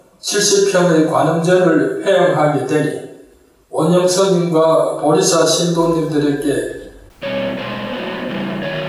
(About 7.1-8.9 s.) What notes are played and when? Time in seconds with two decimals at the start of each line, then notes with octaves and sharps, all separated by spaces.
7.23 B2 G3 C4 C#5
7.58 B2 G#3 B3 C5
7.93 A2 F#3 B3
8.29 C#3 E3 G3
8.63 D#3 F#3 B3 C#5